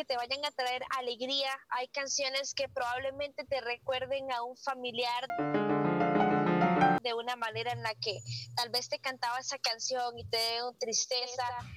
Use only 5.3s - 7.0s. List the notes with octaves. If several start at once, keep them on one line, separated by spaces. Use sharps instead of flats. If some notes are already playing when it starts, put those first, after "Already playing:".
Already playing: F5
D3
G#3
D3
F3
D3 F5
G#3
F#5
D3
F3
F#3 F5
D3
G5